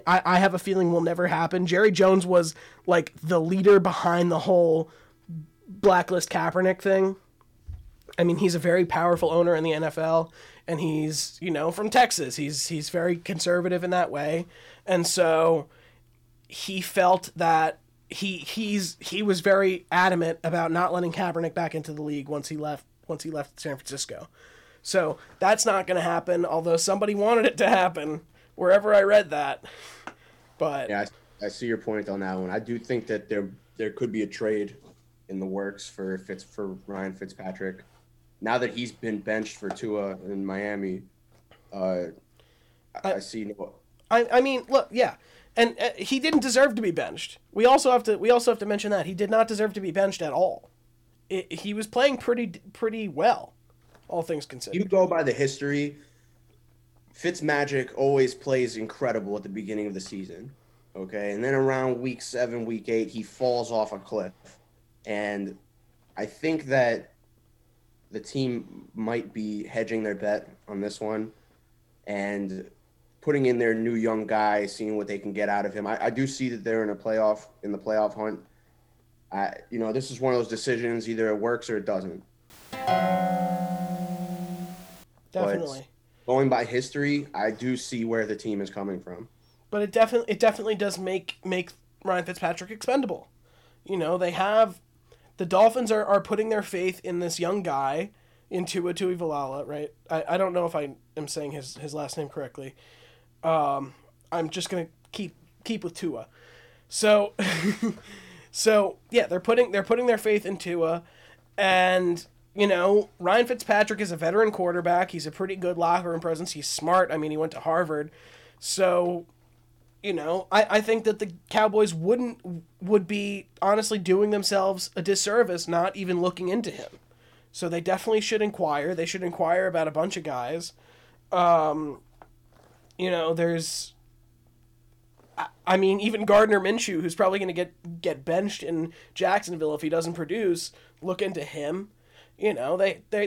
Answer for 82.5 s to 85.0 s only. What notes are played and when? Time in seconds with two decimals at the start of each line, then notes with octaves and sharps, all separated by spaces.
82.73 C4 E4
82.87 F3 F#3 C#4 E5 F#5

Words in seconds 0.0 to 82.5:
I, I have a feeling will never happen. Jerry Jones was like the leader behind the whole blacklist Kaepernick thing. I mean, he's a very powerful owner in the NFL, and he's you know from Texas. He's he's very conservative in that way, and so he felt that he he's he was very adamant about not letting Kaepernick back into the league once he left once he left San Francisco. So that's not going to happen. Although somebody wanted it to happen wherever I read that, but Yeah, I, I see your point on that one. I do think that there there could be a trade in the works for Fitz for Ryan Fitzpatrick. Now that he's been benched for Tua in Miami, uh, I, I see no. I, I mean, look, yeah, and uh, he didn't deserve to be benched. We also have to we also have to mention that he did not deserve to be benched at all. It, he was playing pretty pretty well, all things considered. You go by the history. Fitzmagic always plays incredible at the beginning of the season. Okay, and then around week seven, week eight, he falls off a cliff, and I think that the team might be hedging their bet on this one, and putting in their new young guy, seeing what they can get out of him. I, I do see that they're in a playoff in the playoff hunt. I, you know, this is one of those decisions. Either it works or it doesn't.